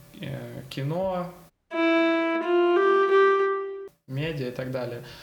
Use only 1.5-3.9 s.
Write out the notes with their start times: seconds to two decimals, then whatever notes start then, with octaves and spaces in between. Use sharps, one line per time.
1.74 E4
2.43 F4
2.76 G4
3.11 G4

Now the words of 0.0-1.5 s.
кино,